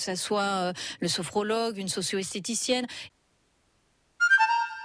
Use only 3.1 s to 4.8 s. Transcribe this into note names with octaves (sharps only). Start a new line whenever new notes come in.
F6
G6
A5
A#5